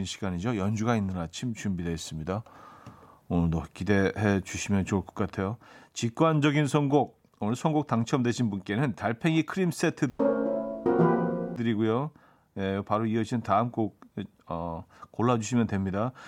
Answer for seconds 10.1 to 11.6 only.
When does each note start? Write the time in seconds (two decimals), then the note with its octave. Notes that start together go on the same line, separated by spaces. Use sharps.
10.19 A3 C#4 A#4 C5
10.46 E4
10.86 A#3 C4 F4 F#4 A#4
10.98 E3 F3 A#3 G4 B4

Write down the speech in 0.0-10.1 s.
시간이죠. 연주가 있는 아침 준비되어 있습니다. 오늘도 기대해 주시면 좋을 것 같아요. 직관적인 선곡, 오늘 선곡 당첨되신 분께는 달팽이 크림 세트